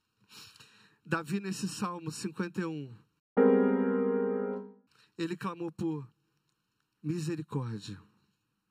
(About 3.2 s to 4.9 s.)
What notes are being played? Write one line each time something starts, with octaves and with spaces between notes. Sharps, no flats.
G3 G#3 B3 C4 G#4 A#4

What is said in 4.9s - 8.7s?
ele clamou por misericórdia